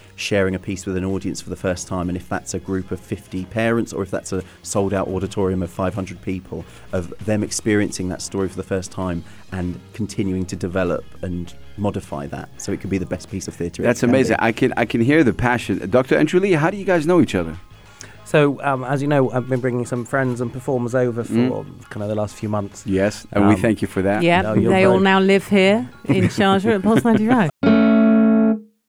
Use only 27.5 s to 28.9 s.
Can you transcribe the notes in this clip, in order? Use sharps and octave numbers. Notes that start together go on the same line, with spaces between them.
A3 C#4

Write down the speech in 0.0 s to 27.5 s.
sharing a piece with an audience for the first time. And if that's a group of 50 parents or if that's a sold out auditorium of 500 people, of them experiencing that story for the first time and continuing to develop and modify that so it can be the best piece of theatre. That's can be. amazing. I can I can hear the passion. Dr. Andrew Lee, how do you guys know each other? So, um, as you know, I've been bringing some friends and performers over for Mm. kind of the last few months. Yes, and we Um, thank you for that. Yeah, No, they all now live here in Sharjah at Pulse 95.